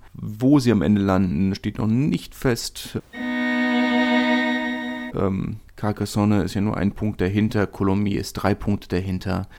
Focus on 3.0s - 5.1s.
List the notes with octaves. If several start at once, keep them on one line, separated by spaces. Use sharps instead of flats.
B3 D#4 A#6